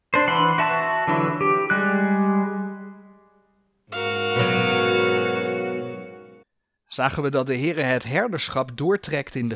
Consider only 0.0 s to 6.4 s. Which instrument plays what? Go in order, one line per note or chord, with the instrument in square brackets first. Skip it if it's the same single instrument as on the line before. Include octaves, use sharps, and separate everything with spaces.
[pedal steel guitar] D4 C5
E3 F#5 B5 C6
F#4 E5 A5
D3 E3 F#3 E4
G4
G3 G#3 F#6
[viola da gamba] G#2 C#4 F#4 [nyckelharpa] A#4 F5
[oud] B2 F#3